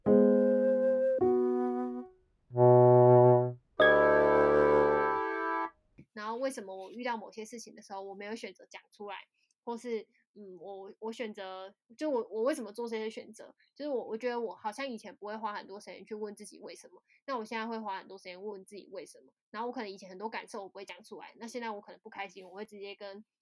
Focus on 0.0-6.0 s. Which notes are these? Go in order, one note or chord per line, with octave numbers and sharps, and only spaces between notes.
G#3 B3 C5
B3 F#4
B2
D2 E4 G4 A4 D#5 G#6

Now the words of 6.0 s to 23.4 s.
然后为什么我遇到某些事情的时候，我没有选择讲出来，或是嗯，我我选择，就我我为什么做这些选择？就是我我觉得我好像以前不会花很多时间去问自己为什么，那我现在会花很多时间问自己为什么。然后我可能以前很多感受我不会讲出来，那现在我可能不开心，我会直接跟